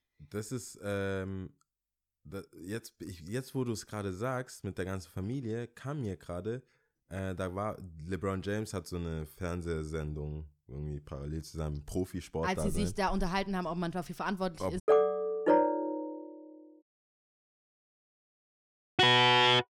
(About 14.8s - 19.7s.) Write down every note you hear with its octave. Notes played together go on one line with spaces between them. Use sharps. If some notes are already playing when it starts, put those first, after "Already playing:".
A4 D5 F#5 D6
D#4 F4 B4 C#5 D5 A#5
F#4 B4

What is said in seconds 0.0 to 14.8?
das ist, ähm, da, jetzt, ich, jetzt, wo du es gerade sagst, mit der ganzen Familie, kam mir gerade, äh, da war, LeBron James hat so eine Fernsehsendung, irgendwie parallel zu seinem Profisport Als sie sich da unterhalten haben, ob man dafür verantwortlich Ob ist.